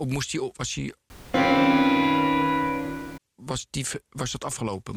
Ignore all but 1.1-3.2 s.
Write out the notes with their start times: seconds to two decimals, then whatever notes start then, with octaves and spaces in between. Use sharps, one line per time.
1.34 D#3 C4 C#4 F4 B4 D5